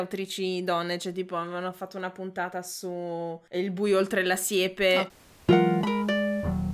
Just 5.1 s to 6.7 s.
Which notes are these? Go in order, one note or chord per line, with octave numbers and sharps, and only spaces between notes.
E3 F#3 G#3 F4 A#4 F#5
G#3 A#4 B5
D5
D#1 D#2 F#3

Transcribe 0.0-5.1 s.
autrici donne, cioè tipo avevano fatto una puntata su Il buio oltre la siepe, Ok.